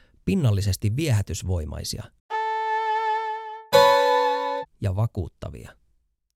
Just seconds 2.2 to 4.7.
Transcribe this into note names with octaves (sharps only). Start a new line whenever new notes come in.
A4
C#4 B4 A5